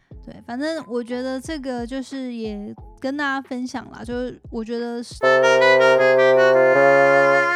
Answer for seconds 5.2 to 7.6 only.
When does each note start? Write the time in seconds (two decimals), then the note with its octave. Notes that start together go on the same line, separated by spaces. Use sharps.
5.23 C3 A4
5.43 A#4
5.61 B4
5.80 A#4
5.99 C3 G#4
6.18 G4
6.37 F#4
6.55 F4
6.75 C#3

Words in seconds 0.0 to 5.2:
对，反正我觉得这个就是也跟大家分享了，就是我觉得